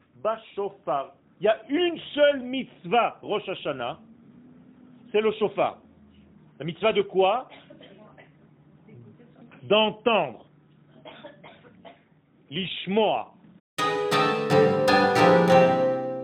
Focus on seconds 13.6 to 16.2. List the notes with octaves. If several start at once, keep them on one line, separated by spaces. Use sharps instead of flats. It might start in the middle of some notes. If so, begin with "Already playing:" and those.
G#4 B4 D#5
D3 A3 D#5 E5 G5 A5
D3 G3 C4
G3 B3 D4 G#5
F3 G#3 A#3 D4 E4 G4
C3 C4 G4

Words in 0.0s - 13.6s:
Bashofar. Il y a une seule mitzvah Rosh Hashanah, c'est le chauffard. La mitzvah de quoi? D'entendre. L'ishmoa.